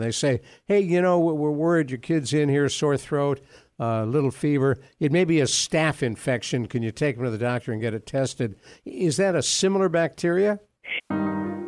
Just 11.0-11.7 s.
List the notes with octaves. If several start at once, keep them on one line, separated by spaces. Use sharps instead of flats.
G2 D#3 D#4
D#4
F4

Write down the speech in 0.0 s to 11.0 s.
they say, Hey, you know, we're worried your kid's in here, sore throat, a uh, little fever. It may be a staph infection. Can you take them to the doctor and get it tested? Is that a similar bacteria?